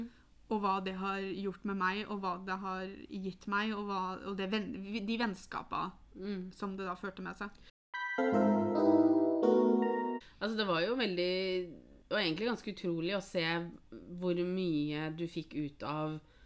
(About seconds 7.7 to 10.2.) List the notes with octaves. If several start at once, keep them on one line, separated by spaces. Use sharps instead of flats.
B5 G6 B6
C4 A4 F5
G#2 F4 A#4 E5
D#4 E4 G4 B4
A3 B3 F#4 A#4
A#5